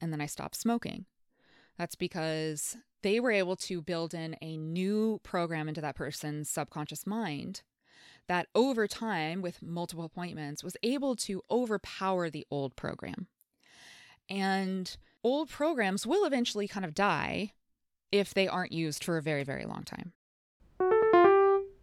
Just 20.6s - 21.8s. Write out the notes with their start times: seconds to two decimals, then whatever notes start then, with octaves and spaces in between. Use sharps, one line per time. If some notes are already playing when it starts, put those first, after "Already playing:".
20.80 F#4
20.91 A4
21.02 A4
21.13 F4
21.24 G4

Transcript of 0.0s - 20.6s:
and then I stopped smoking. That's because they were able to build in a new program into that person's subconscious mind that over time, with multiple appointments, was able to overpower the old program. And old programs will eventually kind of die if they aren't used for a very, very long time.